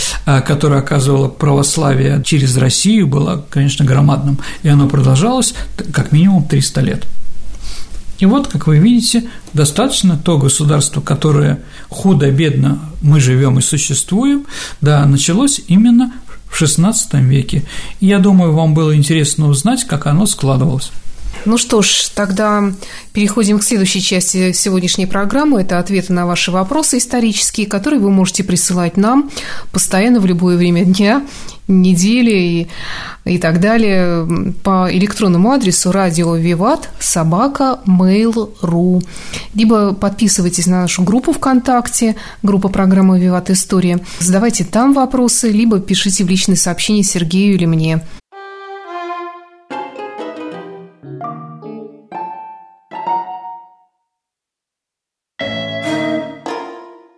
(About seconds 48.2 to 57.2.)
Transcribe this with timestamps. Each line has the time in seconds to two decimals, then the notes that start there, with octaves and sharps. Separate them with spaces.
48.34 G4
48.87 F4
49.71 C#4 F#4 C5 F5 A5 C6
49.96 G#4 C5
50.18 A3 D#4 B4 E5
50.36 D#4 B4
50.52 F3 G4
51.03 C#3 D#4 F#4
51.21 D#3 A#3 F5 D6
51.62 A3 D4 G#4
52.12 G5 A5
52.91 E5 A5 A#5
53.06 F#5 A#5
55.41 A1 C#4 E5
55.84 D3 A#3 D#4
56.46 E4 F4 A#4